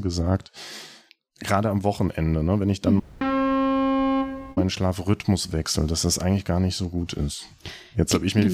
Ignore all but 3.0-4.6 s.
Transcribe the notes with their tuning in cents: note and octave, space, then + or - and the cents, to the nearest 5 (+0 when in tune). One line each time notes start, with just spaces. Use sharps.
C4 +45